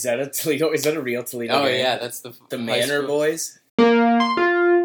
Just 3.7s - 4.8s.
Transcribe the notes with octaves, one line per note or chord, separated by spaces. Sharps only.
A#3
C6
F4